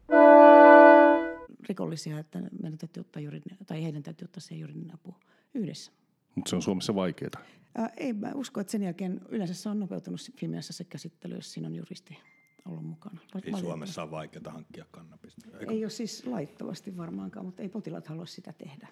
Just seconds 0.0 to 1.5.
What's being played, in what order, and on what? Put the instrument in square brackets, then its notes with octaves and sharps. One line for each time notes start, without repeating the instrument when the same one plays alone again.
[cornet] D4 [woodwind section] E4 B4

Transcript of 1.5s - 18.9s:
rikollisia, että meidän täytyy ottaa juridinen, tai heidän täytyy ottaa se juridinen apu yhdessä. Mutta se on Suomessa vaikeaa. Ää, ei, mä usko, että sen jälkeen yleensä se on nopeutunut Fimeassa se käsittely, jos siinä on juristi ollut mukana. Ei Suomessa ole vaikeaa hankkia kannabista. Eikö? Ei ole siis laittomasti varmaankaan, mutta ei potilaat halua sitä tehdä.